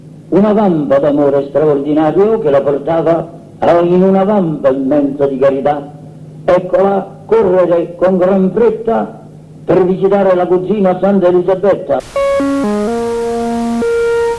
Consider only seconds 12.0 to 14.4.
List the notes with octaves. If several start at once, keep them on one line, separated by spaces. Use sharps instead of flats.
C#5
C#4
G#3
A#3
A#4